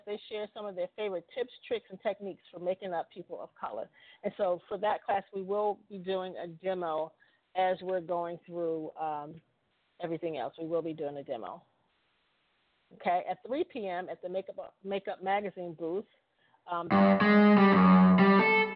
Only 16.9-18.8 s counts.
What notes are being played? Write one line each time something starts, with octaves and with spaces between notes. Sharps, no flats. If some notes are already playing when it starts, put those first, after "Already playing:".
G2
G#3
G3
F#2
G3
A4